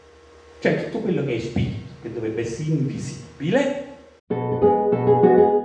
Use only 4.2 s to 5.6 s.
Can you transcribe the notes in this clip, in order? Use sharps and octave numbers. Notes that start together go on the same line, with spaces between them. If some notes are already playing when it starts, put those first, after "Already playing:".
B2 A4
A4
G#3 B3 G#4
B2 A4
G#4
G#3 B3 F#4
G#4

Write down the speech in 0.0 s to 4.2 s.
Cioè tutto quello che è spirito, che dovrebbe essere invisibile,